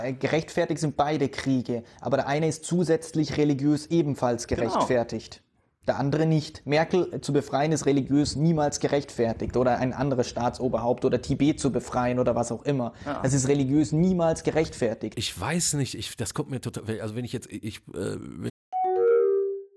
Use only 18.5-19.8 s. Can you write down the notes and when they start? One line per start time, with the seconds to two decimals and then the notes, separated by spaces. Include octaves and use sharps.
18.73 F#5
18.84 F#4
18.96 A#4
19.08 G4